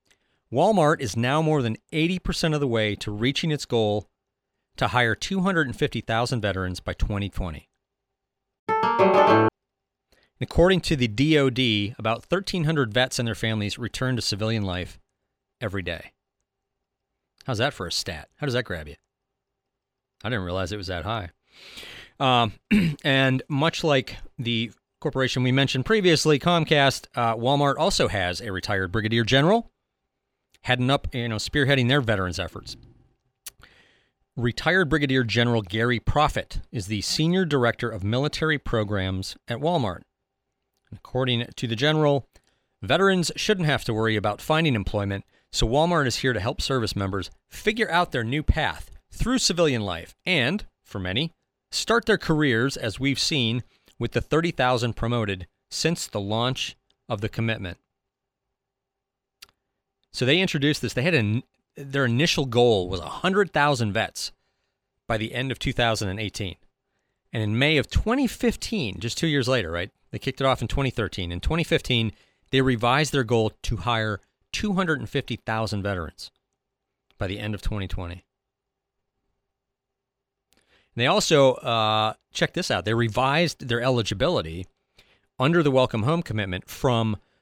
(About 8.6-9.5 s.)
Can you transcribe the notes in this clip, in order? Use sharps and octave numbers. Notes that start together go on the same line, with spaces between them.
A4
A#3
F#3 G3 A3
G#3 B3 D4 A4
A2 A3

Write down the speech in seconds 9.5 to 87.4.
According to the DoD, about 1,300 vets and their families return to civilian life every day. How's that for a stat? How does that grab you? I didn't realize it was that high. Um, and much like the corporation we mentioned previously, Comcast, uh, Walmart also has a retired brigadier general heading up, you know, spearheading their veterans efforts. Retired Brigadier General Gary Profit is the senior director of military programs at Walmart. According to the general, veterans shouldn't have to worry about finding employment, so Walmart is here to help service members figure out their new path through civilian life and, for many, start their careers as we've seen with the 30,000 promoted since the launch of the commitment. So they introduced this. They had a, their initial goal was 100,000 vets by the end of 2018. And in May of 2015, just two years later, right? They kicked it off in 2013. In 2015, they revised their goal to hire 250,000 veterans by the end of 2020. They also, uh, check this out, they revised their eligibility under the Welcome Home Commitment from